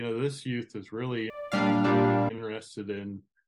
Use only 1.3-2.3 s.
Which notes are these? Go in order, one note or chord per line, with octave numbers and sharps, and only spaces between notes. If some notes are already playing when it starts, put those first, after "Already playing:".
Already playing: D5
A#2 G3 D4 F5
A#2 G3 D4